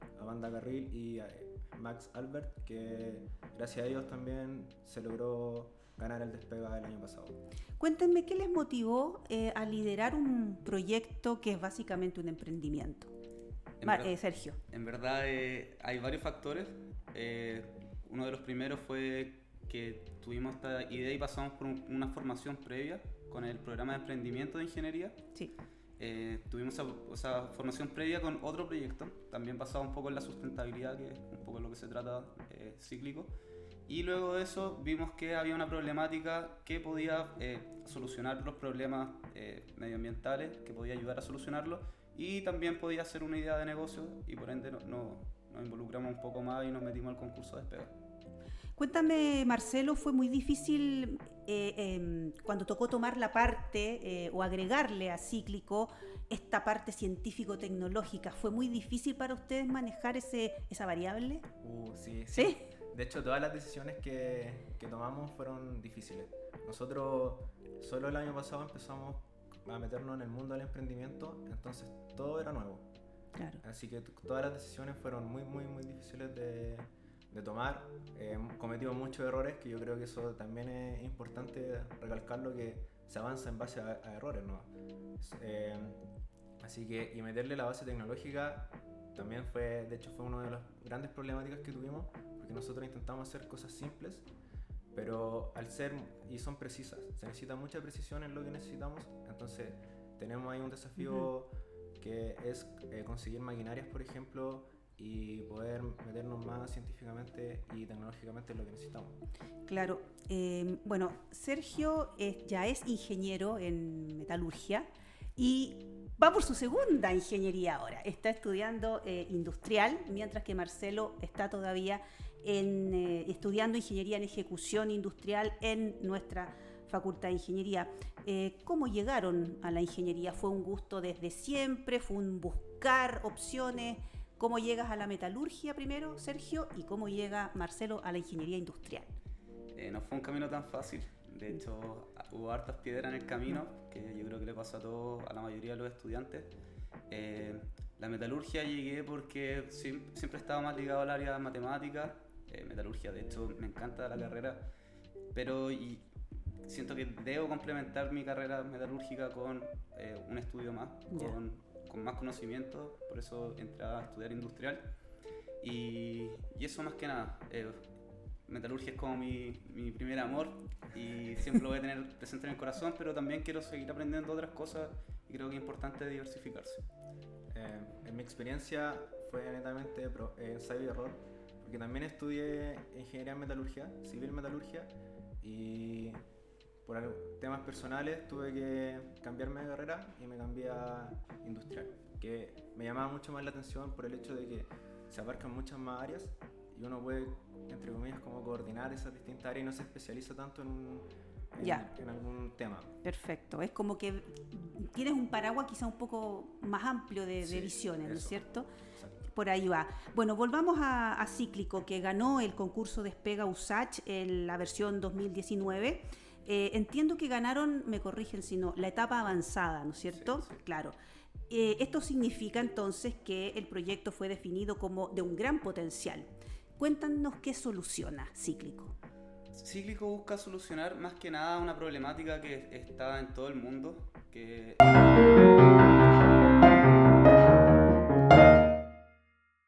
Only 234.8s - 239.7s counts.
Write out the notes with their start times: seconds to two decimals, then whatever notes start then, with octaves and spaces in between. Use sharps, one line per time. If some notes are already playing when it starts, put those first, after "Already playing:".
Already playing: C3 F5
234.95 C2
235.16 A#3
235.37 F#3
235.58 C3
235.79 C2
235.99 C3
236.20 C2
236.41 C4
236.62 F3 F5
236.83 C3
237.05 C2
237.25 C#3 D#5
237.46 D#2
237.67 D#2
237.88 F3
238.09 C#3
238.31 D#2 F5
238.38 D#5